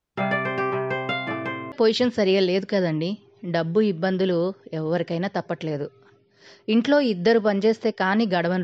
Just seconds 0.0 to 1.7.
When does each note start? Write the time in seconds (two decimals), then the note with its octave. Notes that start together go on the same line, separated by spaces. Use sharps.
0.17 C3 G3 F5
0.31 D5
0.45 C5
0.58 G4
0.72 C3 G3
0.90 C5
1.09 F5
1.27 A2 A3 D5
1.45 C5